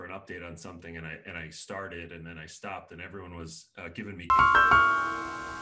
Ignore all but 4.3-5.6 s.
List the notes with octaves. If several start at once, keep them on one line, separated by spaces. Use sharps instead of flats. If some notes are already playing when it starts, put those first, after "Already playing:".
Already playing: C6 E6
C#6 F6
E6 G6
C#6 F6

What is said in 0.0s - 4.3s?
an update on something, and I and I started, and then I stopped, and everyone was uh, giving me